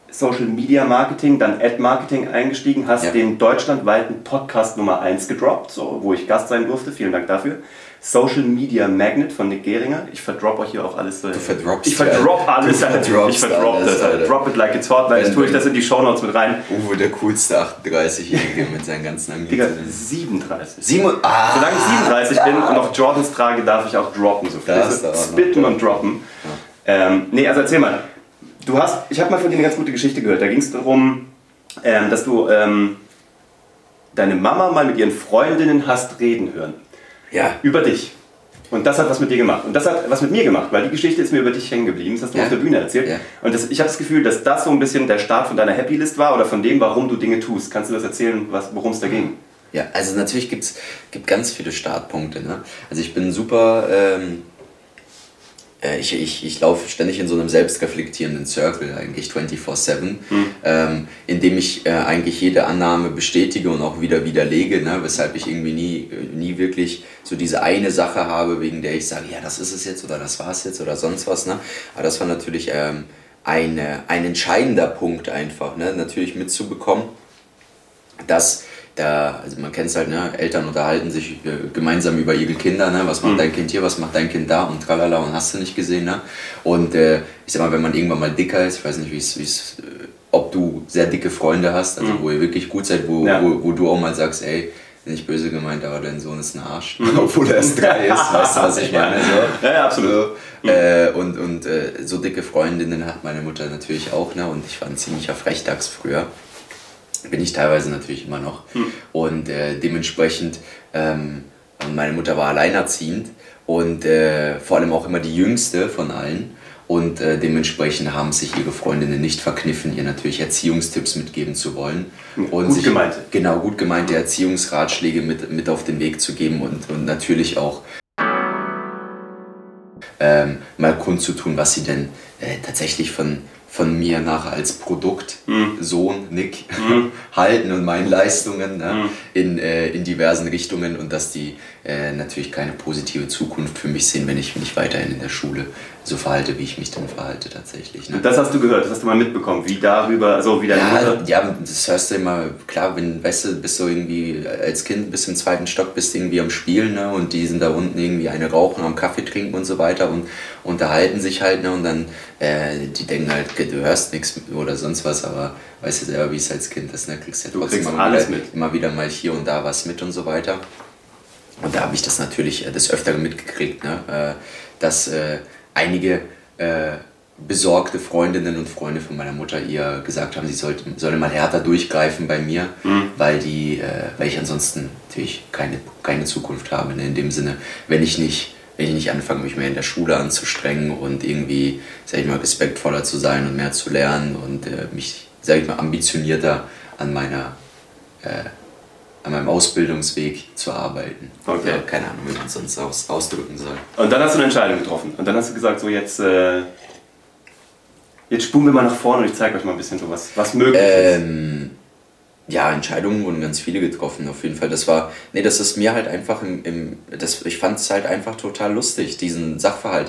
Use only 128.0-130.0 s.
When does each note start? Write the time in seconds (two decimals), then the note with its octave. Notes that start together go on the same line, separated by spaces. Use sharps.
128.18 E3 F#3 G3 A3 B3 C#4